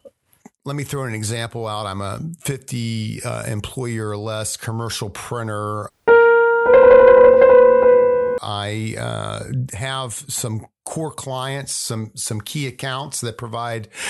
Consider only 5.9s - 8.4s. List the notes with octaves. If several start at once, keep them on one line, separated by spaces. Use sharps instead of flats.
A#4
B4
C5
B4
C5
B4
C5
B4
C5
B4
C5
B4
B4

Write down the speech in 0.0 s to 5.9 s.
let me throw an example out. I'm a 50 uh, employee or less commercial printer.